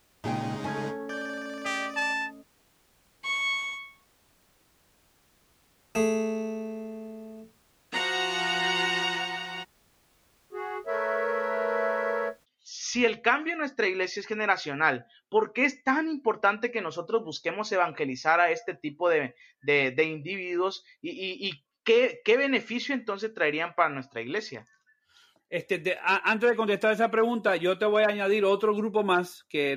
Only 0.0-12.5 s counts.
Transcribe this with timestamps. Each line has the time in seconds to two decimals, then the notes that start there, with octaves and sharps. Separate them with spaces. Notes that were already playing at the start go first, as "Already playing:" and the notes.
0.24 A#2 C#3 G#3 D#4 G#4 G5
0.64 A3 C#4 G#5 G#6
1.09 D5 G6
1.65 G4 D#5
1.96 A5
3.24 C#6
5.95 A3 G#4
7.93 F3 F#4 F#5 A#5
10.53 F#4 G#4
10.87 A3 A#4 B4 C#5 E5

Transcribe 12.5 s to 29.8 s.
si el cambio en nuestra iglesia es generacional, ¿por qué es tan importante que nosotros busquemos evangelizar a este tipo de, de, individuos y, y, ¿qué, beneficio entonces traerían para nuestra iglesia? Este, antes de contestar esa pregunta, yo te voy a añadir otro grupo más, que